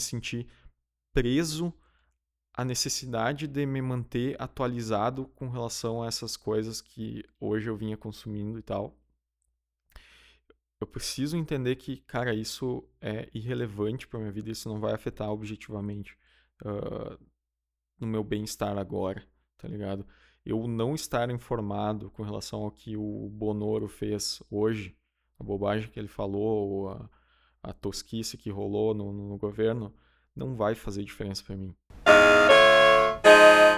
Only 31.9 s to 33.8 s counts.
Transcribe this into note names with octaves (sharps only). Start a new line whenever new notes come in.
E2 G#2 G#3 D#5 F5
D3 A3 F4 C#5
F3 G#3 D#4 G#4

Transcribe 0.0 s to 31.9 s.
sentir preso à necessidade de me manter atualizado com relação a essas coisas que hoje eu vinha consumindo e tal. Eu preciso entender que, cara, isso é irrelevante para minha vida, isso não vai afetar objetivamente uh, no meu bem-estar agora, tá ligado? Eu não estar informado com relação ao que o Bonoro fez hoje, a bobagem que ele falou, ou a, a tosquice que rolou no, no governo, não vai fazer diferença para mim,